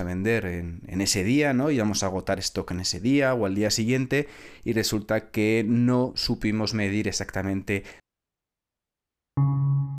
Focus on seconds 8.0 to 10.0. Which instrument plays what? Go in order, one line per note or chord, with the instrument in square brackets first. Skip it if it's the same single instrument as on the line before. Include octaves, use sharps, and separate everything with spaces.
[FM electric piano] C#3